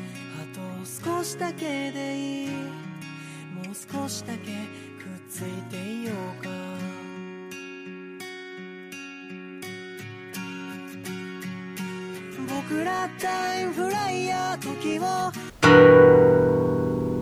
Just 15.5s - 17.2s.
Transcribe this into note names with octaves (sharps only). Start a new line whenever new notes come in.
E2 G2 B2 F#4 A#4 B5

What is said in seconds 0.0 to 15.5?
あと少しだけでいい。もう少しだけくっついていようか。僕らタイムフライヤー時を